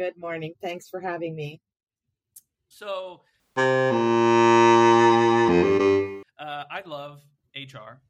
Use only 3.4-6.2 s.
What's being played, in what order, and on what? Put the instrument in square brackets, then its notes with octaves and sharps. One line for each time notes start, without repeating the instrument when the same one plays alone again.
[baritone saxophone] C3
A#2
F2
G2
G2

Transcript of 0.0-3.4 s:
Good morning. Thanks for having me. So,